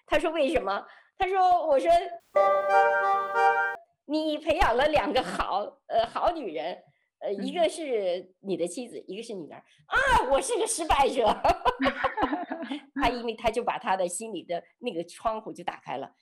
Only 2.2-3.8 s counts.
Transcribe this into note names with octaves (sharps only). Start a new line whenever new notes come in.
G4 D5
A#4 G5
G4
A#4 G5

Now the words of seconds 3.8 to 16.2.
你培养了两个好呃好女人，呃，一个是你的妻子，一个是女儿啊，我是个失败者。他因为他就把他的心里的那个窗户就打开了。